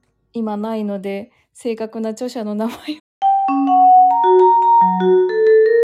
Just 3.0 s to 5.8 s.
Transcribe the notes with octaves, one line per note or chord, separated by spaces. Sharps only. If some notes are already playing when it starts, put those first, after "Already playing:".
G5
C#4
F#5
A#5
F#4
A#5
A#5
F#3
F#4
A4
A4
A#4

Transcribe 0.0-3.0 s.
今ないので、正確な著者の名前を